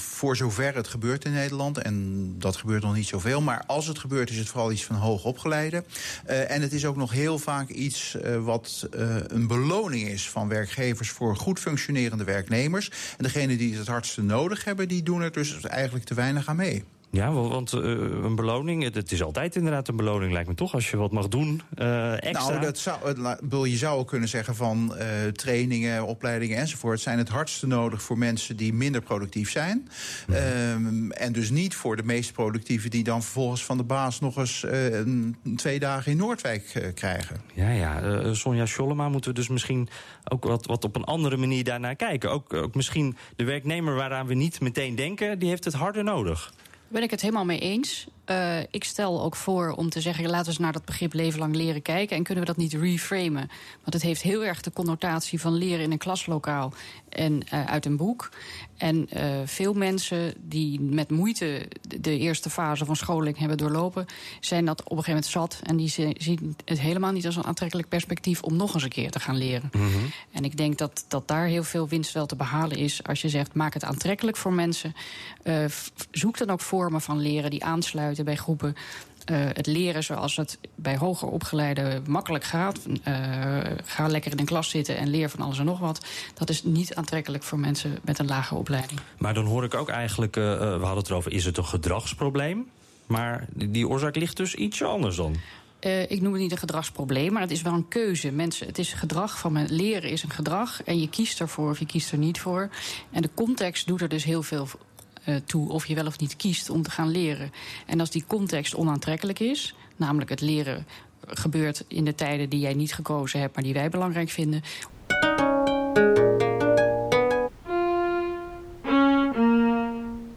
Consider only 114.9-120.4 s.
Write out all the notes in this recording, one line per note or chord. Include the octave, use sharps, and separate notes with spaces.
F#5
D#4
C#4
G5
G#3
A#2
A#3
D4
G#5
B3
G#5
F4
C#4
A#3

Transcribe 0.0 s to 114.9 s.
voor zover het gebeurt in Nederland, en dat gebeurt nog niet zoveel... maar als het gebeurt, is het vooral iets van hoogopgeleide. Uh, en het is ook nog heel vaak iets uh, wat een beloning is van werkgevers... voor goed functionerende werknemers. En degenen die het het hardste nodig hebben... die doen er dus eigenlijk te weinig aan mee. Ja, want uh, een beloning, het is altijd inderdaad een beloning, lijkt me toch, als je wat mag doen uh, extra. Nou, dat zou, je zou ook kunnen zeggen van uh, trainingen, opleidingen enzovoort... zijn het hardste nodig voor mensen die minder productief zijn. Mm. Um, en dus niet voor de meest productieve die dan vervolgens van de baas... nog eens twee dagen in Noordwijk krijgen. Ja, ja. Sonja Schollema moeten we dus misschien ook wat, wat op een andere manier daarnaar kijken. Ook, ook misschien de werknemer waaraan we niet meteen denken, die heeft het harder nodig. Ben ik het helemaal mee eens. Uh, ik stel ook voor om te zeggen, laten we eens naar dat begrip leven lang leren kijken. En kunnen we dat niet reframen? Want het heeft heel erg de connotatie van leren in een klaslokaal en uh, uit een boek. En uh, veel mensen die met moeite de eerste fase van scholing hebben doorlopen, zijn dat op een gegeven moment zat. En die zien het helemaal niet als een aantrekkelijk perspectief om nog eens een keer te gaan leren. Mm -hmm. En ik denk dat, dat daar heel veel winst wel te behalen is. Als je zegt, maak het aantrekkelijk voor mensen. Zoek dan ook vormen van leren die aansluiten bij groepen. Uh, het leren zoals het bij hoger opgeleiden makkelijk gaat. Uh, ga lekker in een klas zitten en leer van alles en nog wat. Dat is niet aantrekkelijk voor mensen met een lage opleiding. Maar dan hoor ik ook eigenlijk, uh, we hadden het erover, is het een gedragsprobleem? Maar die oorzaak ligt dus ietsje anders dan. Uh, ik noem het niet een gedragsprobleem, maar het is wel een keuze. Mensen, het is gedrag van mijn leren is een gedrag. En je kiest ervoor of je kiest er niet voor. En de context doet er dus heel veel toe of je wel of niet kiest om te gaan leren. En als die context onaantrekkelijk is, namelijk het leren gebeurt in de tijden die jij niet gekozen hebt, maar die wij belangrijk vinden,